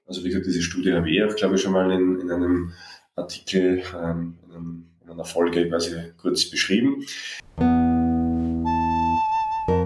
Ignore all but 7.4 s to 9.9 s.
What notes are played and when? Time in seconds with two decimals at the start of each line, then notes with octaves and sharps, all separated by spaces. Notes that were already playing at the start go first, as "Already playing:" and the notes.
7.58 E2 B3
8.65 A5
9.68 F2 A#4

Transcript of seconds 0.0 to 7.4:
Also wie gesagt, diese Studie habe ich, glaube ich, schon mal in, in einem Artikel, ähm, in, einem, in einer Folge quasi kurz beschrieben.